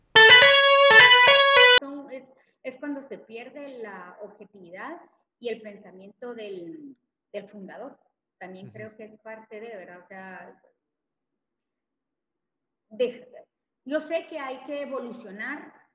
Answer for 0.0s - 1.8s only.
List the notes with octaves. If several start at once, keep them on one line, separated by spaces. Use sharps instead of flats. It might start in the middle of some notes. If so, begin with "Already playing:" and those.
A4
B4
C#5
A4
B4
C#5
B4